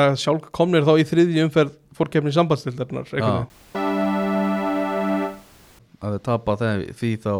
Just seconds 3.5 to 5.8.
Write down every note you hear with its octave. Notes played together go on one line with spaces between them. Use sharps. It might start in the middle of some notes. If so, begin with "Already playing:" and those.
G3 D4 E5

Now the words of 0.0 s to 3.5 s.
sjálf komnir þá í þriðji umferð fórkefni sambandstildarinnar Já,